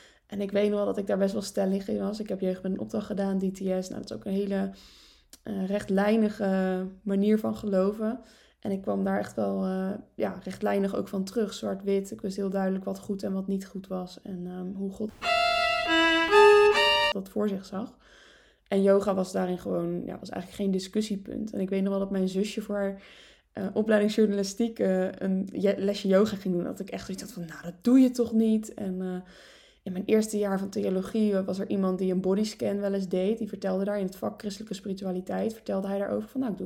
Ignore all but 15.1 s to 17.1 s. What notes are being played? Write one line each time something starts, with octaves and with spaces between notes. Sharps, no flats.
E5 F5
E4
G#4 A5
D5 A#5